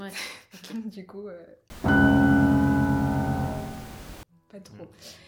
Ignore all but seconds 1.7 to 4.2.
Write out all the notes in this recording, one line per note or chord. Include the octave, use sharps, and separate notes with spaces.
F1 C#2 C#3 F#6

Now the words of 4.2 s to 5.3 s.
pas trop.